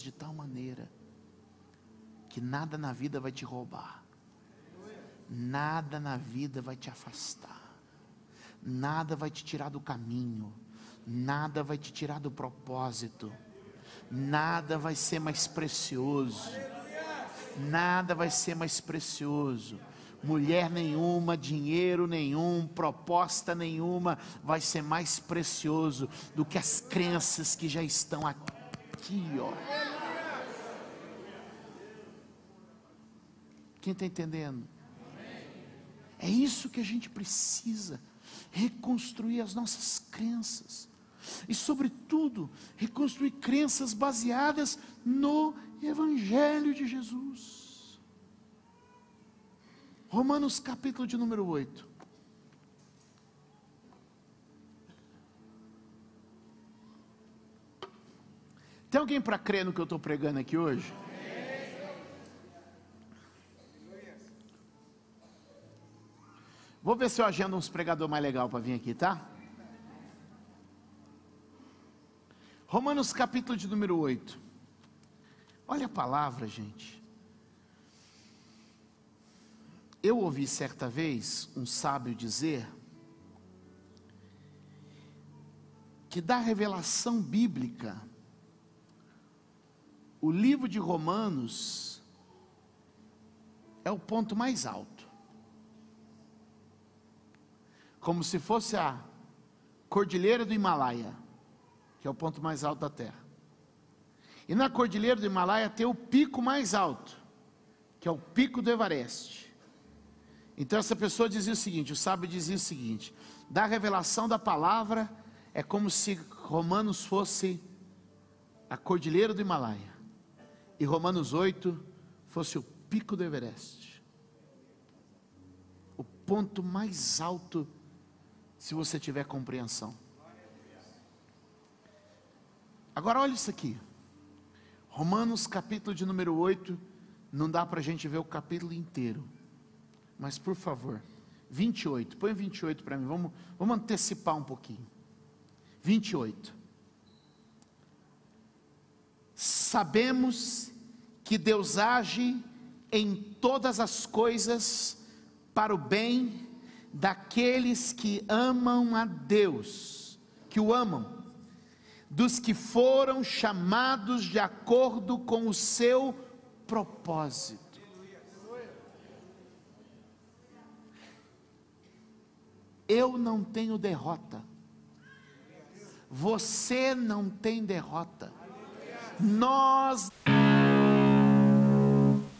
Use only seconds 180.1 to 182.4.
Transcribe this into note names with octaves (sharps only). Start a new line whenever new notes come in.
C#3 G#3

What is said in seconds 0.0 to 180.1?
de tal maneira que nada na vida vai te roubar, nada na vida vai te afastar, nada vai te tirar do caminho, nada vai te tirar do propósito, nada vai ser mais precioso, nada vai ser mais precioso. Mulher nenhuma, dinheiro nenhum, proposta nenhuma vai ser mais precioso do que as crenças que já estão aqui, ó. Quem está entendendo? É isso que a gente precisa: reconstruir as nossas crenças. E, sobretudo, reconstruir crenças baseadas no Evangelho de Jesus. Romanos capítulo de número 8. Tem alguém para crer no que eu estou pregando aqui hoje? Vou ver se eu agendo uns pregador mais legal para vir aqui, tá? Romanos capítulo de número 8. Olha a palavra, gente. Eu ouvi certa vez um sábio dizer que da revelação bíblica, o livro de Romanos é o ponto mais alto. Como se fosse a cordilheira do Himalaia, que é o ponto mais alto da Terra. E na cordilheira do Himalaia tem o pico mais alto, que é o pico do Everest. Então essa pessoa dizia o seguinte, o sábio dizia o seguinte: da revelação da palavra é como se Romanos fosse a cordilheira do Himalaia e Romanos 8 fosse o pico do Everest. O ponto mais alto se você tiver compreensão. Agora olha isso aqui. Romanos capítulo de número 8, não dá para a gente ver o capítulo inteiro. Mas por favor, 28, põe 28 para mim, vamos, vamos antecipar um pouquinho. 28. Sabemos que Deus age em todas as coisas para o bem daqueles que amam a Deus, que o amam, dos que foram chamados de acordo com o seu propósito. Eu não tenho derrota. Você não tem derrota. Nós